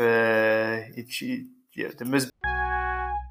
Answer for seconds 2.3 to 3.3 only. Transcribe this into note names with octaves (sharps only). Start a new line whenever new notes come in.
B1 F#4 G#5 G#6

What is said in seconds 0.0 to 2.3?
uh, it, it, yeah, there must